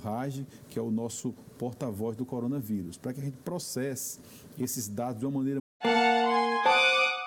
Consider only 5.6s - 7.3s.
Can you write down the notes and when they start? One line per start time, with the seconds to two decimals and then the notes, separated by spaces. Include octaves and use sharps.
5.85 A#3 F5 F#5 A5
6.28 G#5 C6
6.66 C5 F#5 A5 D6 D#6